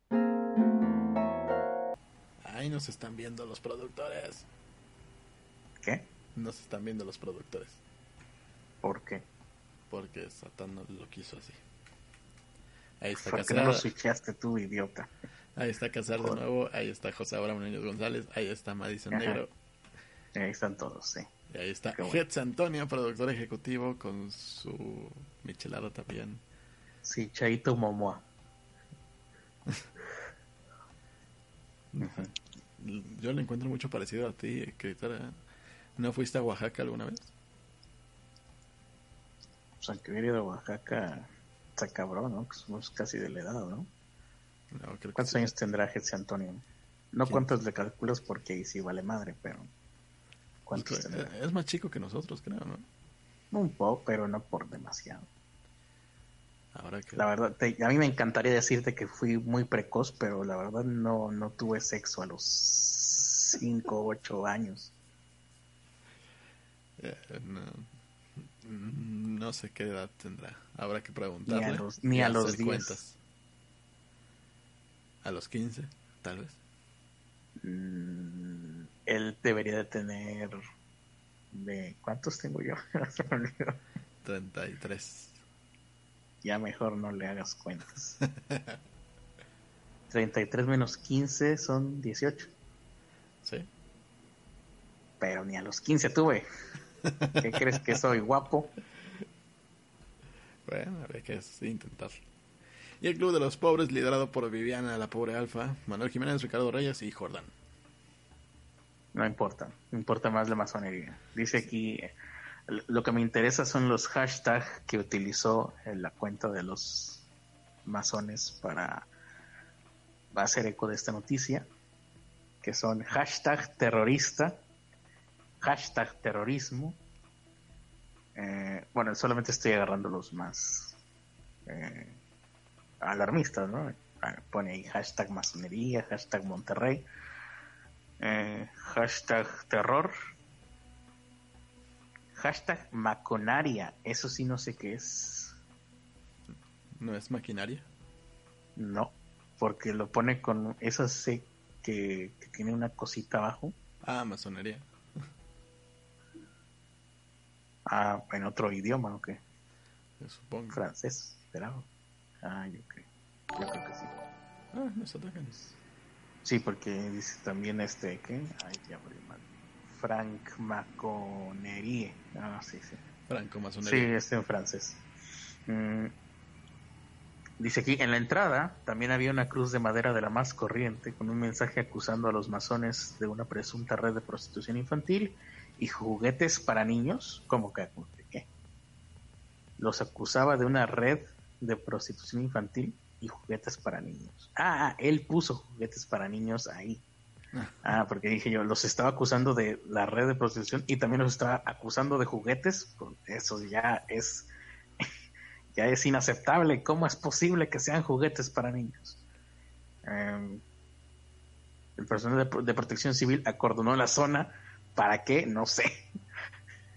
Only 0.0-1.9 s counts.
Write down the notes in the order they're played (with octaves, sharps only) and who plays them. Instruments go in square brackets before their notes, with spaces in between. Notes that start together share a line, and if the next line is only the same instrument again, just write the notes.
[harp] A#3 C4 G#4 A#4 F5 E6
A3 A#3 C4 F#4
E2
C#5 E5 G#5 A#5 C#6
F#4 A#4 C5 C#5 F5 F#5